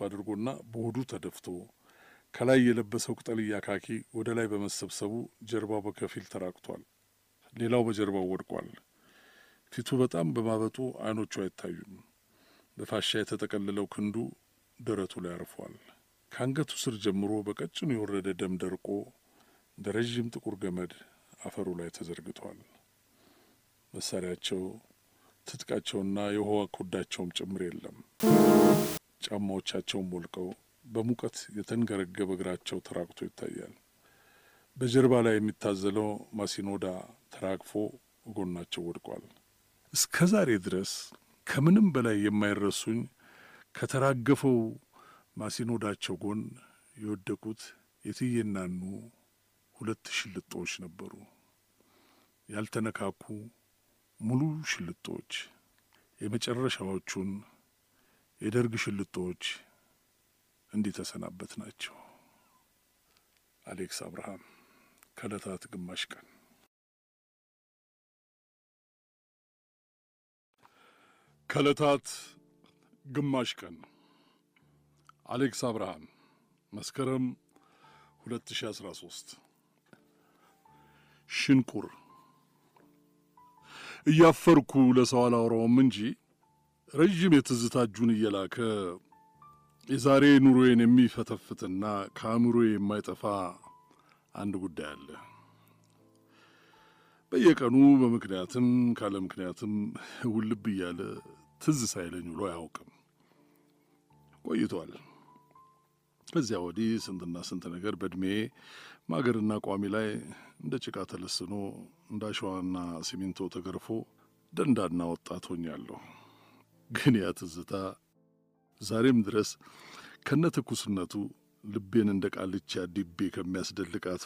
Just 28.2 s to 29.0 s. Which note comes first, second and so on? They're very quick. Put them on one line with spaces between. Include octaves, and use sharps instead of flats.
A3 F4 D#3 G#3